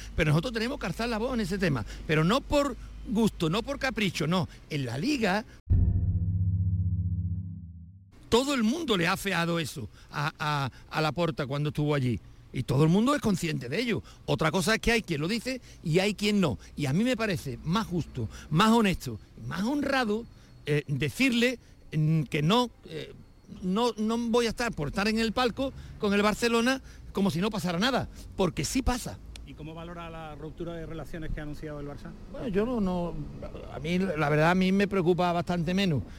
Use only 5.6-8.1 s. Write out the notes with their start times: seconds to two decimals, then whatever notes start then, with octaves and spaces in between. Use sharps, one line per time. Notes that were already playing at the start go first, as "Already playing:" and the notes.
5.70 E2 G2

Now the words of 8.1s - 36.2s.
todo el mundo le ha feado eso a, a, a la porta cuando estuvo allí. Y todo el mundo es consciente de ello. Otra cosa es que hay quien lo dice y hay quien no. Y a mí me parece más justo, más honesto, más honrado eh, decirle mm, que no, eh, no, no voy a estar por estar en el palco con el Barcelona como si no pasara nada, porque sí pasa. ¿Y cómo valora la ruptura de relaciones que ha anunciado el Barça? Bueno, yo no, no, a mí la verdad a mí me preocupa bastante menos